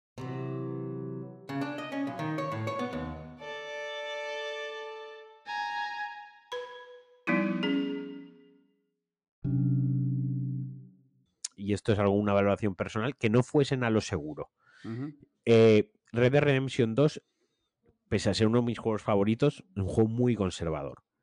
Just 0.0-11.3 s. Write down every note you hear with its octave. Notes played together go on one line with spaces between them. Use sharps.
C3 E3 F#3
C#3
D4
D#5
C#4
B1
D#3
C#5
A2
C#5
B3
D#2
A4 D5
G#5 A#5
B4 B5
F3 G3 B3 D#4 E4
C#4 G#4
C3 F#3 C#4 D4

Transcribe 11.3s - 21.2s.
y esto es algo una valoración personal, que no fuesen a lo seguro. Eh, Red Dead Redemption 2, pese a ser uno de mis juegos favoritos, es un juego muy conservador.